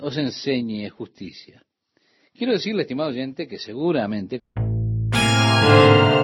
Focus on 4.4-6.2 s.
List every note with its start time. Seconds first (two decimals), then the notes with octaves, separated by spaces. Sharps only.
4.57 A1
5.12 A2 C3 A#3 G#5 F6
5.62 G#2 D3 C5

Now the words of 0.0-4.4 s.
os enseñe justicia. Quiero decirle, estimado oyente, que seguramente,